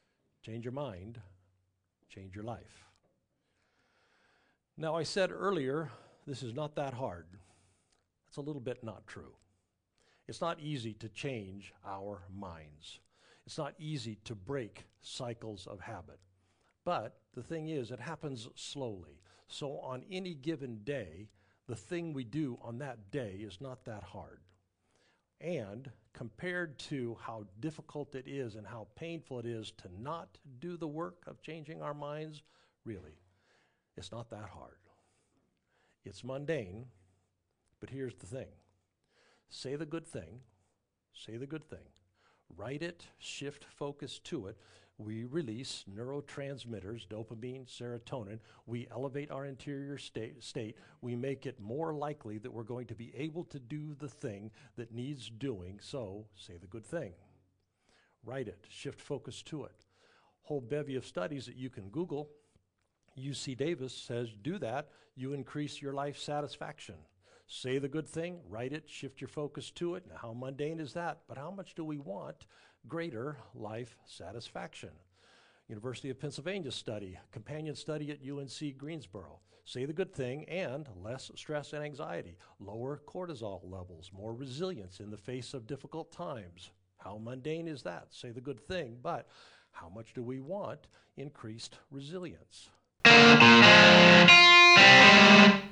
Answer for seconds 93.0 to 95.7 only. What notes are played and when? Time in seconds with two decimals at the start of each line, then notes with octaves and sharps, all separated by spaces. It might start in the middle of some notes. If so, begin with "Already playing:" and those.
93.06 D3 A#3
93.42 A#2
93.62 F3 G#3
94.29 F4
94.77 G3 C4
95.01 G3 G#3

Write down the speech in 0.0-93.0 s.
change your mind, change your life. Now, I said earlier, this is not that hard. That's a little bit not true. It's not easy to change our minds. It's not easy to break cycles of habit. But the thing is, it happens slowly. So on any given day, the thing we do on that day is not that hard. And compared to how difficult it is and how painful it is to not do the work of changing our minds, really, it's not that hard. It's mundane, but here's the thing say the good thing, say the good thing, write it, shift focus to it. We release neurotransmitters, dopamine, serotonin. We elevate our interior state, state. We make it more likely that we're going to be able to do the thing that needs doing. So, say the good thing. Write it, shift focus to it. Whole bevy of studies that you can Google. UC Davis says do that, you increase your life satisfaction. Say the good thing, write it, shift your focus to it. Now, how mundane is that? But how much do we want greater life satisfaction? University of Pennsylvania study, companion study at UNC Greensboro. Say the good thing and less stress and anxiety, lower cortisol levels, more resilience in the face of difficult times. How mundane is that? Say the good thing, but how much do we want increased resilience?